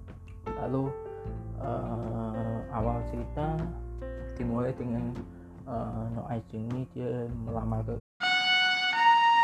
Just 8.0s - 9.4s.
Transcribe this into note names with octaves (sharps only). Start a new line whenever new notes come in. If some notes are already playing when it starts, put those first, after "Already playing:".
F#5
A#5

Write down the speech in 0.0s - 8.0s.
Lalu uh, awal cerita dimulai dengan uh, No Aijung ini dia melamar